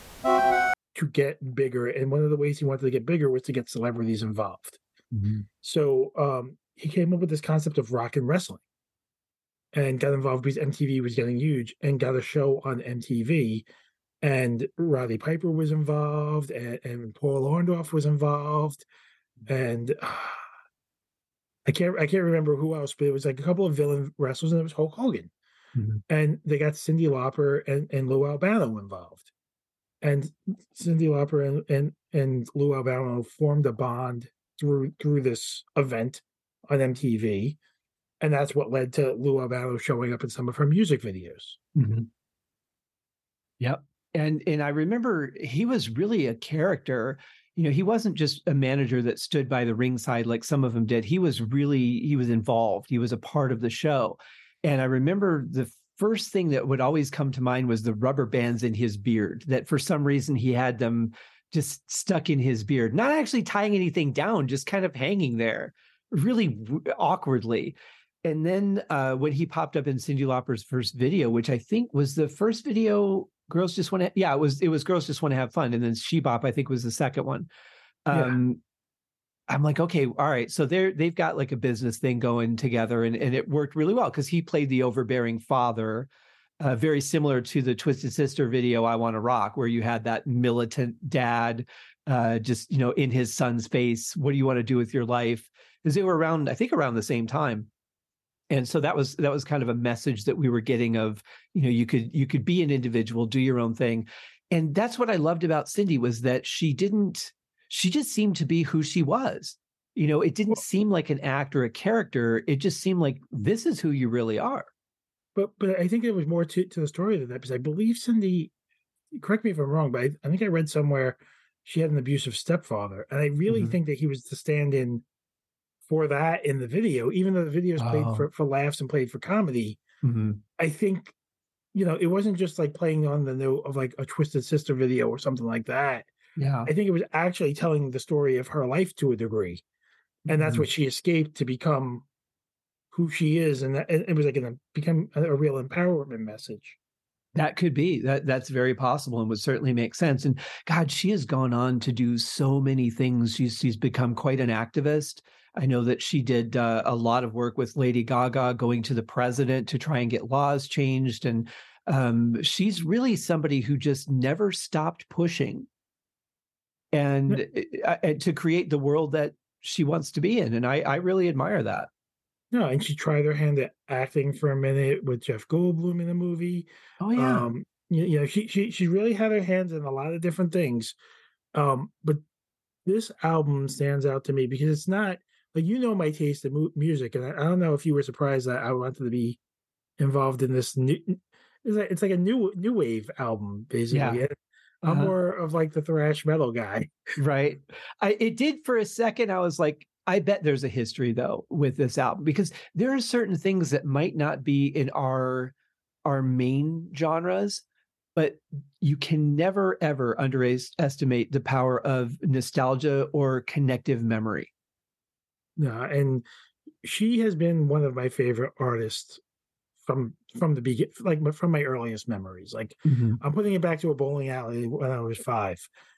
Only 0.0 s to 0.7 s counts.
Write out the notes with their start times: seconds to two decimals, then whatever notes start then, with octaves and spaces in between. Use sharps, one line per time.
0.24 C4 F#4 E5
0.37 G5
0.51 F#5